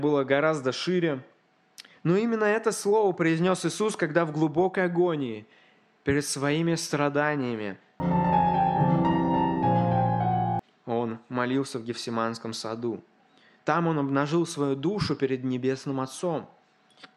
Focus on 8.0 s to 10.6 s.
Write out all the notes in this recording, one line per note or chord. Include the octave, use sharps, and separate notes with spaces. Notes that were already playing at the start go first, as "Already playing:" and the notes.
Already playing: F2 D3 F#3 A#5
A5
A5
G#5
G5
F2 C3 E3 G3 A5
A#5
A5
A#2 F3 G#5
G5
F#5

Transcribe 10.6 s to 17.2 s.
он молился в Гефсиманском саду. Там он обнажил свою душу перед Небесным Отцом.